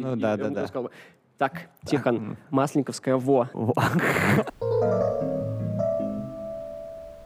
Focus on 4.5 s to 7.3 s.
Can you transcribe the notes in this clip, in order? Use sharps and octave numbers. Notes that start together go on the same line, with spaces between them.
A2 A#4 C5
A4 B4
F#3 A#3 D#5 F5
D5 E5
G#2 C#5 D#5
D#3 G3 C4
A2
E3 G3 A#3
B2 D5 E5
G#3 C4 D#4
C3